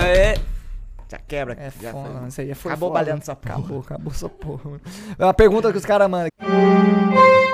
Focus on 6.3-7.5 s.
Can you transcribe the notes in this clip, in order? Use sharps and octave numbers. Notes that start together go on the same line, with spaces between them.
F#3 G#3 G4
C5